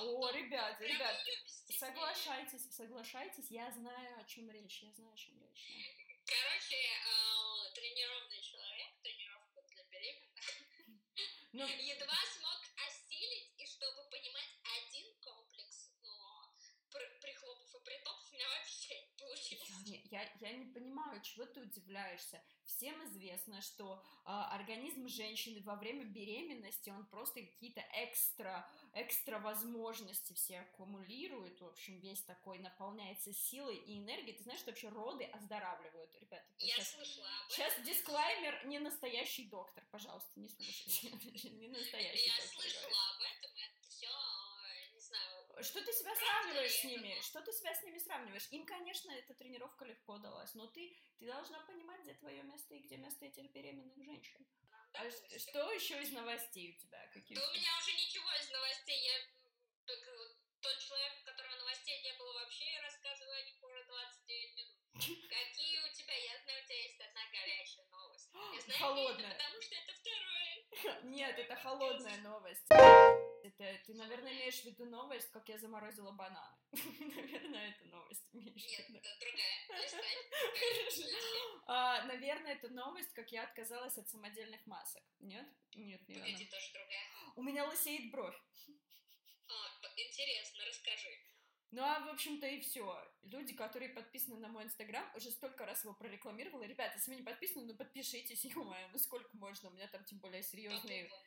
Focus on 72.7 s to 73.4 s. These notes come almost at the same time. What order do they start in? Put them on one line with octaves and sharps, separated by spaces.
D#5 G5 C5 A#5 A#4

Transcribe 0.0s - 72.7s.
О, ребят, ребят, соглашайтесь, соглашайтесь, я знаю, о чем речь, я знаю, о чем речь. Короче, а, тренированный человек, тренировка для беременных, ну, едва смог осилить, и чтобы понимать один комплекс, но притопов у меня вообще не получилось. Я, я, я не понимаю, чего ты удивляешься. Всем известно, что э, организм женщины во время беременности, он просто какие-то экстра, экстра возможности все аккумулирует, в общем, весь такой наполняется силой и энергией. Ты знаешь, что вообще роды оздоравливают, ребята? Я сейчас, слышала об этом. Сейчас дисклаймер, не настоящий доктор, пожалуйста, не слушайте. Не настоящий Я слышала об этом, это все знаю. Что ты себя сравниваешь с ними? Что ты себя с ними сравниваешь? Им, конечно, эта тренировка легко далась, но ты, ты должна понимать, где твое место и где место этих беременных женщин. Да, а что еще из новостей у тебя? Какие да у меня уже ничего из новостей. Я тот человек, у которого новостей не было вообще, я рассказываю о них уже 29 минут. Какие у тебя? Я знаю, у тебя есть одна горячая новость. Я знаю, холодная. Это потому что это второе. Нет, это холодная новость.